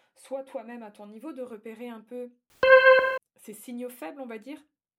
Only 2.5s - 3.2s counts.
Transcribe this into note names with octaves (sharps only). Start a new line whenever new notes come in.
C5